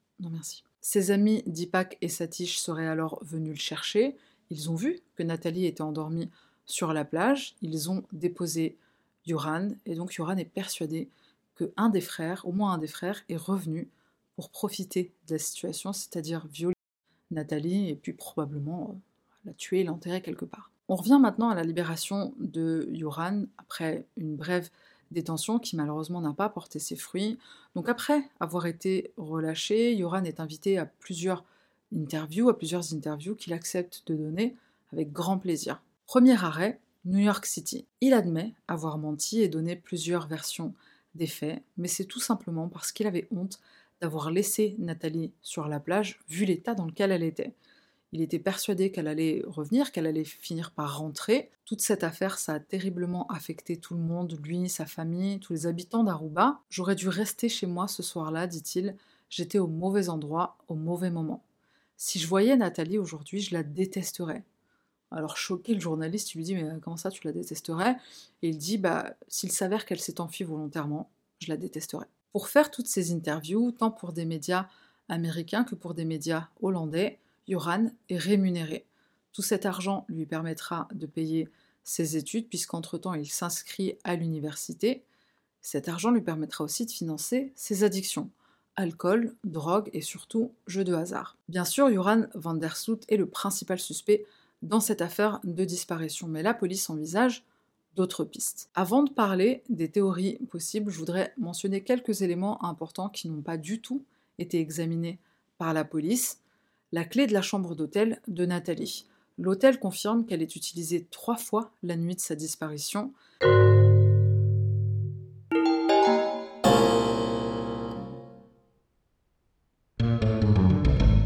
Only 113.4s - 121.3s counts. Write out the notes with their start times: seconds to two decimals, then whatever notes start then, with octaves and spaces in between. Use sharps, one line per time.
113.41 G#2 D3 F#4 A#4 C5
115.52 E4 A#4
115.66 G5
115.89 G4 C#5 D#5 G#5
116.03 A#3 G5 A#5
116.64 C2 A#2 C#4 A5
120.00 A#2
120.22 A2
120.42 G#2
120.56 F#2
120.70 D3
120.85 B1
121.00 G#1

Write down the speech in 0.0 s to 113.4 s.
non merci. Ses amis Dipak et Satish seraient alors venus le chercher. Ils ont vu que Nathalie était endormie sur la plage. Ils ont déposé Yoran, et donc Yoran est persuadé que un des frères, au moins un des frères, est revenu pour profiter de la situation, c'est-à-dire violer Nathalie et puis probablement euh, la tuer et l'enterrer quelque part. On revient maintenant à la libération de Yoran après une brève détention qui malheureusement n'a pas porté ses fruits. Donc après avoir été relâché, Yoran est invité à plusieurs interviews, à plusieurs interviews qu'il accepte de donner avec grand plaisir. Premier arrêt, New York City. Il admet avoir menti et donné plusieurs versions des faits, mais c'est tout simplement parce qu'il avait honte d'avoir laissé Nathalie sur la plage vu l'état dans lequel elle était. Il était persuadé qu'elle allait revenir, qu'elle allait finir par rentrer. Toute cette affaire, ça a terriblement affecté tout le monde, lui, sa famille, tous les habitants d'Aruba. J'aurais dû rester chez moi ce soir-là, dit-il. J'étais au mauvais endroit, au mauvais moment. Si je voyais Nathalie aujourd'hui, je la détesterais. Alors choqué, le journaliste lui dit mais comment ça tu la détesterais? Et il dit bah s'il s'avère qu'elle s'est enfuie volontairement, je la détesterais. Pour faire toutes ces interviews, tant pour des médias américains que pour des médias hollandais, Yoran est rémunéré. Tout cet argent lui permettra de payer ses études, puisqu'entre-temps il s'inscrit à l'université. Cet argent lui permettra aussi de financer ses addictions alcool, drogue et surtout jeux de hasard. Bien sûr, Joran van der Sloot est le principal suspect dans cette affaire de disparition, mais la police envisage d'autres pistes. Avant de parler des théories possibles, je voudrais mentionner quelques éléments importants qui n'ont pas du tout été examinés par la police la clé de la chambre d'hôtel de Nathalie. L'hôtel confirme qu'elle est utilisée trois fois la nuit de sa disparition.